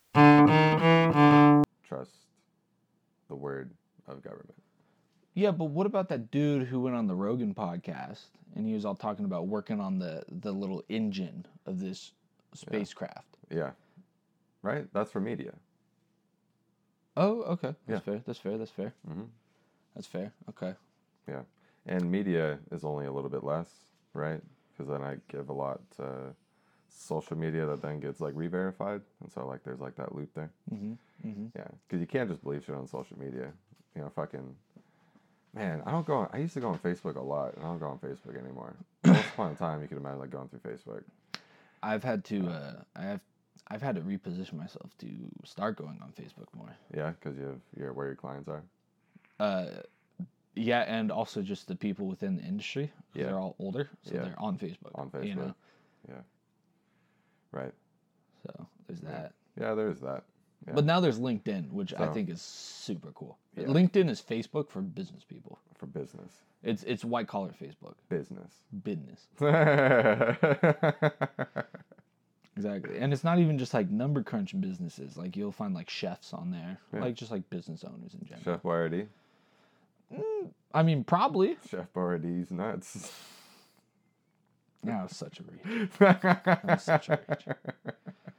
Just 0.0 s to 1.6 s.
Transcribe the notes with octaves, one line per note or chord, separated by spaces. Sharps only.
D3
D#3
E3
D3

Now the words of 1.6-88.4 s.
trust the word of government. Yeah, but what about that dude who went on the Rogan podcast and he was all talking about working on the the little engine of this spacecraft? Yeah, right. That's for media. Oh, okay. That's Yeah. fair. That's fair. That's fair. Mhm. That's fair. Okay. Yeah, and media is only a little bit less, right? Because then I give a lot to social media that then gets like re-verified, and so like there's like that loop there. Mm-hmm. Mm-hmm. Yeah, because you can't just believe shit on social media. You know, fucking. Man, I don't go. On, I used to go on Facebook a lot, and I don't go on Facebook anymore. Once upon a time, you could imagine like going through Facebook. I've had to. Uh, I have. I've had to reposition myself to start going on Facebook more. Yeah, because you have your where your clients are. Uh, yeah, and also just the people within the industry. Yeah. They're all older, so Yeah. they're on Facebook. On You know? Facebook. Yeah. Right. So there's that. Yeah, there's that. Yeah. But now there's LinkedIn, which I think is super cool. Yeah. LinkedIn is Facebook for business people. For business. It's it's white collar Facebook. Business. Business. Exactly. And it's not even just like number crunch businesses. Like you'll find like chefs on there. Yeah. Like just like business owners in general. Chef I mean probably. Chef Boyardee's nuts. That was such a reach. That was such a reach.